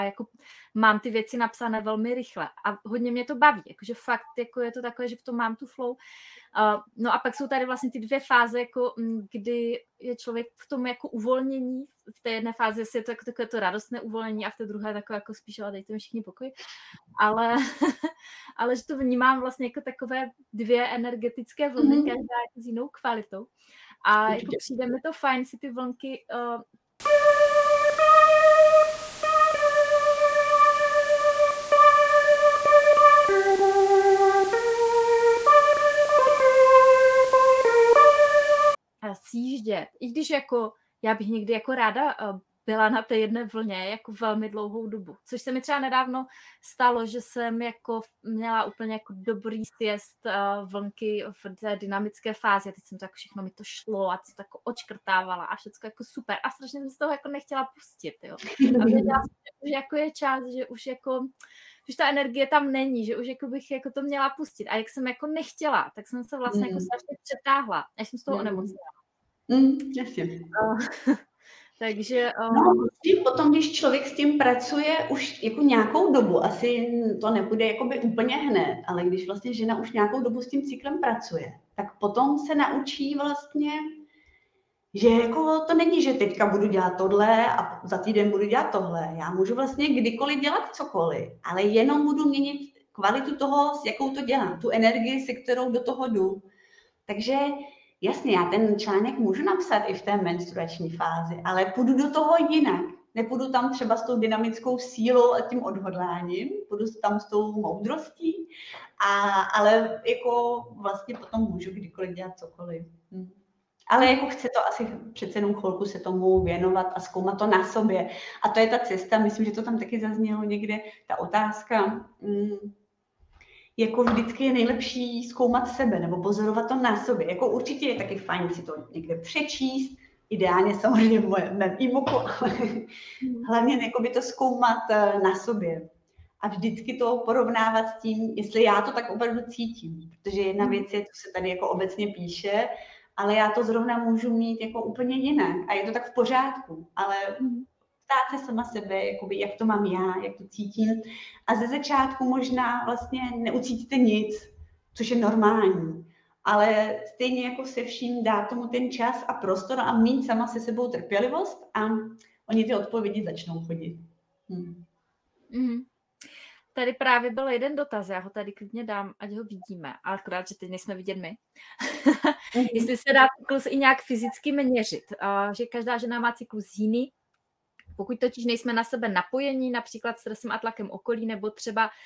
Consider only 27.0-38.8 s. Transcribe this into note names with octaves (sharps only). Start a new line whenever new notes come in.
D5
D#5
D#5
D5
D5
D5
D5
G4
G4
A#4
D5
D5
D5
C5
D5
C5
C5
A#4
D5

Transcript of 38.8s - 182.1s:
sjíždět. I když jako já bych někdy jako ráda uh, byla na té jedné vlně jako velmi dlouhou dobu. Což se mi třeba nedávno stalo, že jsem jako měla úplně jako dobrý sjezd uh, vlnky v té dynamické fázi a teď jsem to jako všechno mi to šlo a to jako očkrtávala a všechno jako super a strašně jsem z toho jako nechtěla pustit, jo. A věděla jsem, že jako je čas, že už jako že ta energie tam není, že už jako bych jako to měla pustit. A jak jsem jako nechtěla, tak jsem se vlastně jako mm. jako strašně přetáhla, až jsem z toho mm. onemocněla. Mm, jasně. Takže... Um... No, potom, když člověk s tím pracuje už jako nějakou dobu, asi to nebude jakoby úplně hned, ale když vlastně žena už nějakou dobu s tím cyklem pracuje, tak potom se naučí vlastně že jako to není, že teďka budu dělat tohle a za týden budu dělat tohle. Já můžu vlastně kdykoliv dělat cokoliv, ale jenom budu měnit kvalitu toho, s jakou to dělám, tu energii, se kterou do toho jdu. Takže jasně, já ten článek můžu napsat i v té menstruační fázi, ale půjdu do toho jinak. Nepůjdu tam třeba s tou dynamickou sílou a tím odhodláním, půjdu tam s tou moudrostí, a, ale jako vlastně potom můžu kdykoliv dělat cokoliv. Hm. Ale jako chce to asi přece jenom chvilku se tomu věnovat a zkoumat to na sobě. A to je ta cesta, myslím, že to tam taky zaznělo někde, ta otázka. Mm, jako vždycky je nejlepší zkoumat sebe nebo pozorovat to na sobě. Jako určitě je taky fajn si to někde přečíst, ideálně samozřejmě v mém e-booku, ale hlavně jako by to zkoumat eh, na sobě. A vždycky to porovnávat s tím, jestli já to tak opravdu cítím. Protože jedna věc je, co se tady jako obecně píše, ale já to zrovna můžu mít jako úplně jinak a je to tak v pořádku, ale ptát se sama sebe, jakoby, jak to mám já, jak to cítím a ze začátku možná vlastně neucítíte nic, což je normální, ale stejně jako se vším dá tomu ten čas a prostor a mít sama se sebou trpělivost a oni ty odpovědi začnou chodit. Hmm. Mm-hmm. Tady právě byl jeden dotaz, já ho tady klidně dám, ať ho vidíme, ale akorát, že teď nejsme vidět my. mm-hmm. Jestli se dá cyklus i nějak fyzicky měřit, uh, že každá žena má cyklus jiný, pokud totiž nejsme na sebe napojení, například stresem a tlakem okolí, nebo třeba